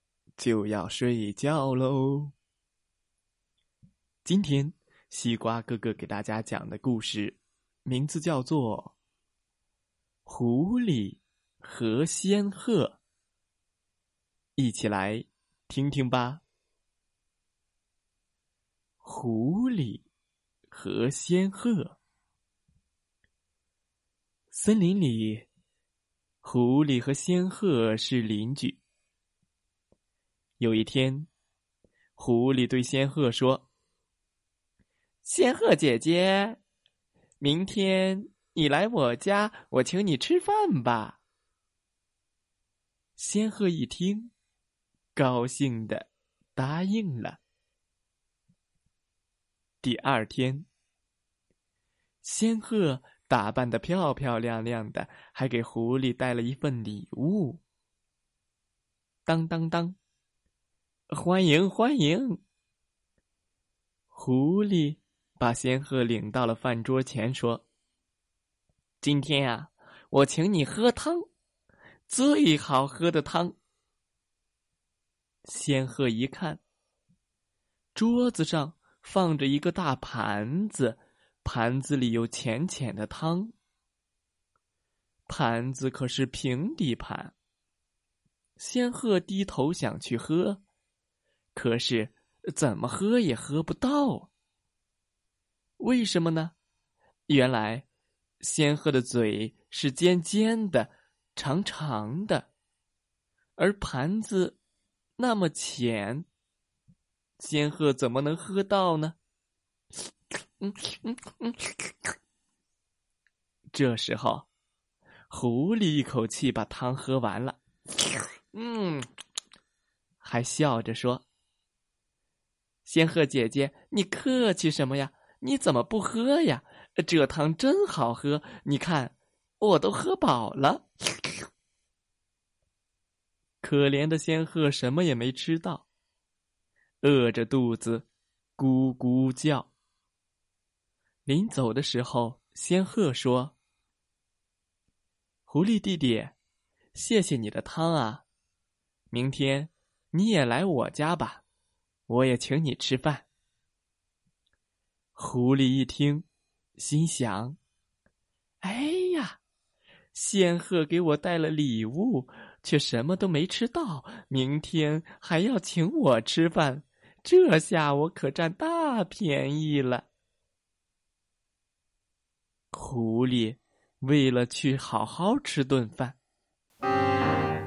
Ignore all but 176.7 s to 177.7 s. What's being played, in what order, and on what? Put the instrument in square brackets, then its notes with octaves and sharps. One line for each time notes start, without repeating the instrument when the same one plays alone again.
[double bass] G1 A#2 [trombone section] C4 C#4 [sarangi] G4 [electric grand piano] D#6
[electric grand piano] D#2 D#3